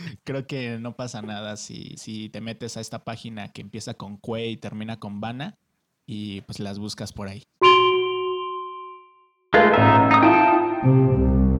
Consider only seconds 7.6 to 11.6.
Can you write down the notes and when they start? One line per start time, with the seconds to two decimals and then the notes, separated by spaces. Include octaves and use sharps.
7.61 F#4 C6 D7 F7 G7
9.54 G#3 A3 F4 A4 B4 F5
9.74 A1 D#4 E5 A#5
10.11 D#4 D#6
10.23 E4 F4 G5 A5
10.84 C3
11.15 C2